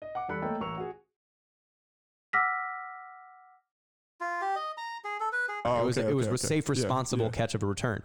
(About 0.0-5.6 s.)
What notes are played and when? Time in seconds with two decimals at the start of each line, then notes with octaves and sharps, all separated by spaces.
0.02 D#5
0.15 F#5 D6
0.28 E2 G3 A4 B5 F#6 C#7
0.42 A3 A#3 A4 C#5 D#5 G5
0.60 A1 C#4 A#4 C#6 E6 F7
0.77 F#4 G#4
2.33 F#5 D6 E6 F6 A#6 B6
4.21 F4
4.42 G4
4.56 D#5
4.77 A#5
5.04 G#4
5.20 A4
5.32 B4
5.49 G#4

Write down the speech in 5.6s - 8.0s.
Oh, it was okay, it was okay, a okay. safe, Yeah, responsible yeah. catch of a return.